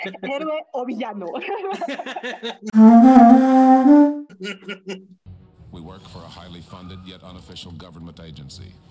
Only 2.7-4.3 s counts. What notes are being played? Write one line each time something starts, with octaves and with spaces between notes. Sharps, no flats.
A3
A#3
C4
A#3
C4
D4